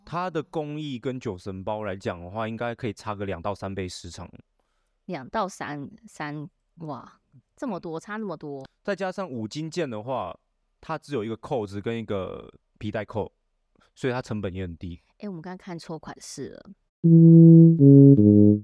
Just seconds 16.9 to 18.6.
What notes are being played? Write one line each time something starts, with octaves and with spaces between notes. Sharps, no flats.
E3
C#3
G#2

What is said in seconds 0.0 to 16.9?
它的工艺跟九神包来讲的话，应该可以差个两到三倍时长。两到三三哇，这么多，差那么多。再加上五金件的话。它只有一个扣子跟一个皮带扣，所以它成本也很低。哎，我们刚刚看错款式了，